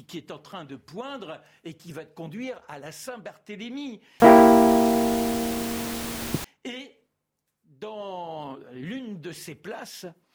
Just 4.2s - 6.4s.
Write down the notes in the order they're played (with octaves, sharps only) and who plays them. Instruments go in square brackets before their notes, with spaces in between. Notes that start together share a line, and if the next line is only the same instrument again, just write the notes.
[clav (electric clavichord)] A#3 E4 G4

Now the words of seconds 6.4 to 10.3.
Et dans l'une de ces places,